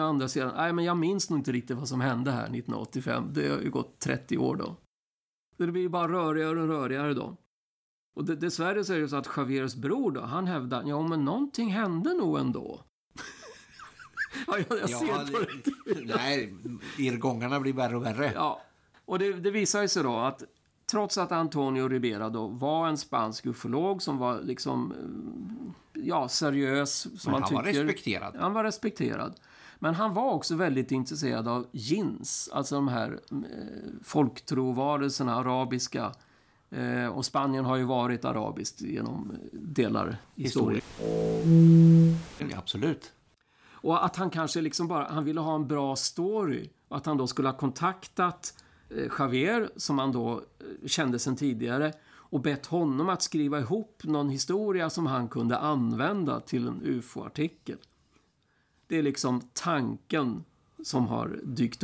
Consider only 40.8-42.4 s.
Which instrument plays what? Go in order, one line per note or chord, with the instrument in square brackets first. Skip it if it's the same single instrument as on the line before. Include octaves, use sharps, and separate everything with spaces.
[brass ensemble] A1
E3